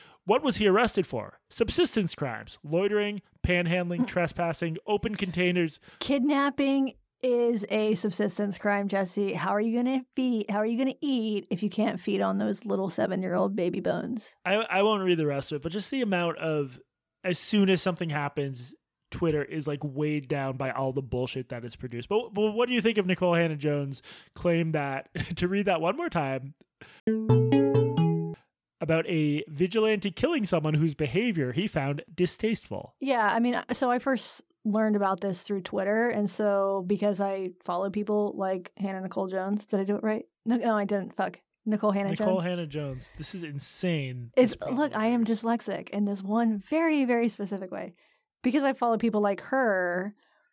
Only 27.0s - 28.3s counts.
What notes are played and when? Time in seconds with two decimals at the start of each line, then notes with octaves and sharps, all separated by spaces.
27.07 A3
27.29 B2 A4
27.52 C#4 G#4
27.74 B2 A4
27.97 E3 G#4